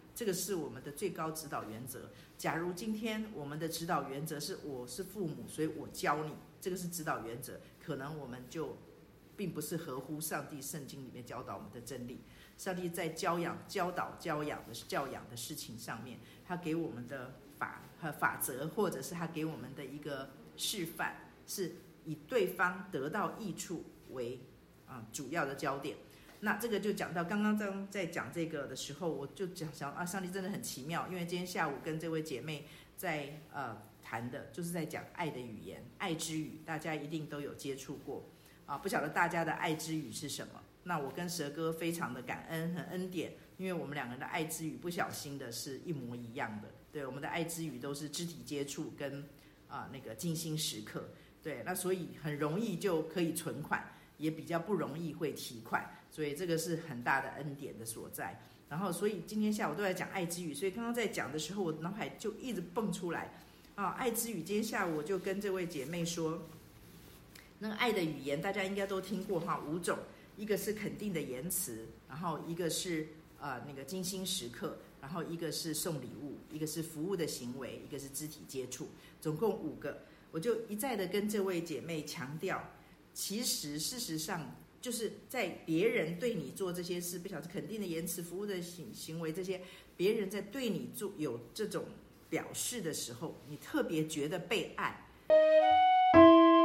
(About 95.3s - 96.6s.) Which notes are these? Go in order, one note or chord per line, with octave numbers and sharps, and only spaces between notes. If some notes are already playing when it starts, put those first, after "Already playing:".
Already playing: D#4 D#5
F#5
E4 C6